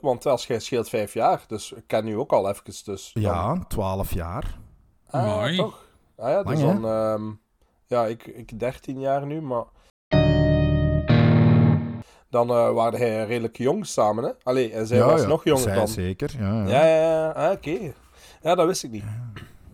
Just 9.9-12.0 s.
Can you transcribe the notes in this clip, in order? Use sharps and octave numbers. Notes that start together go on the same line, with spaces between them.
D#1 D3 F#3 D#5
G2 A#2 D#3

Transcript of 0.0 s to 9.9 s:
Want als jij scheelt vijf jaar, dus ik ken nu ook al even. Dus dan- Ja, 12 jaar. Ah, Mooi. toch? Ah ja, dus Lang, dan... ja, ik, ik 13 jaar nu, maar...